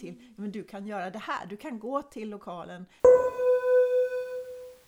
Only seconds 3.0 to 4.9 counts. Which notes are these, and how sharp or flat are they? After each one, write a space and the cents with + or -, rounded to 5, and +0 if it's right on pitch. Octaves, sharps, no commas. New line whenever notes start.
B4 +25